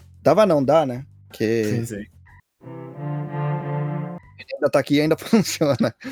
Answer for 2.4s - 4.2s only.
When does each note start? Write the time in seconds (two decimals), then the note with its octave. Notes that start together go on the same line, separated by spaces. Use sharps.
2.61 C3 E3
2.95 D3 F3
3.29 D3 F3
3.62 D3 F3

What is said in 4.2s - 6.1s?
ainda tá aqui e ainda funciona.